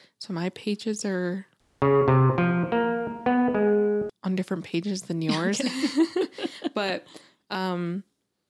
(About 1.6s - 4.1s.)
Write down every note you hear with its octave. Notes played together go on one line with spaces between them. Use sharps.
C#3
C3
F3
A#3
B3
G#3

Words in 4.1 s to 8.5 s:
on different pages than yours. but um,